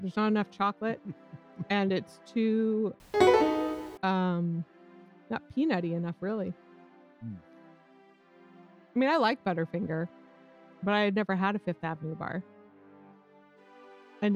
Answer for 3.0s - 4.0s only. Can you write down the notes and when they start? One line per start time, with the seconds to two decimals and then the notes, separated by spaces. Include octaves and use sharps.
3.14 G#4
3.20 F#4
3.27 B4
3.34 A4
3.40 D#4